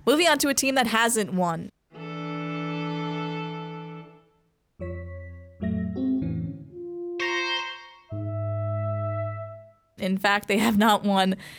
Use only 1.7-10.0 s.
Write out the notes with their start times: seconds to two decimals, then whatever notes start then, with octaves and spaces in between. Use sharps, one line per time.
1.94 E3 D4 A4
4.79 F2 F3 C#5 B6
5.60 F2 A2 F#3 A3 E5 A#6
5.96 G#3 C4 F#4
6.22 F2 A2 D3 E3 C#4
6.72 F4
7.20 C5 A#5 C#6
8.11 G#2 E5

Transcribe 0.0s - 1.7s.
Moving on to a team that hasn't won.